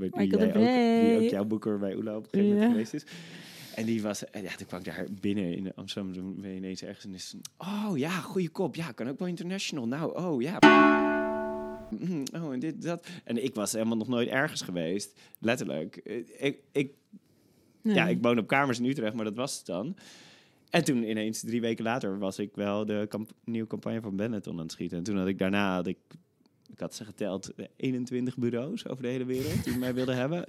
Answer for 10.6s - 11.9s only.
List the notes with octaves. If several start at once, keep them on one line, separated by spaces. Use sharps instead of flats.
A3 D4 F#4 E5 G#5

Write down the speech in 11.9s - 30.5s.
mm, oh, en dit, dat. En ik was helemaal nog nooit ergens geweest. Letterlijk. Eh, Ik, ik Nee. ja, ik woon op kamers in Utrecht, maar dat was het dan. En toen ineens, drie weken later, was ik wel de nieuwe campagne van Benetton aan het schieten. En toen had ik daarna, had ik, ik had ze geteld, eh, 21 bureaus over de hele wereld die mij wilden hebben.